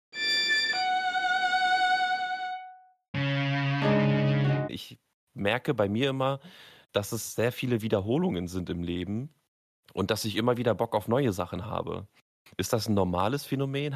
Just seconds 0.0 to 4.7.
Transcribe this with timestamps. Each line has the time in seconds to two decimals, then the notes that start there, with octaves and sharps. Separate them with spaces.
0.17 A6 D7
0.79 F#5
3.15 C#3
3.82 G#2 G#3 D4
4.44 G#3 F#4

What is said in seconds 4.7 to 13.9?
Ich merke bei mir immer, dass es sehr viele Wiederholungen sind im Leben und dass ich immer wieder Bock auf neue Sachen habe. Ist das ein normales Phänomen?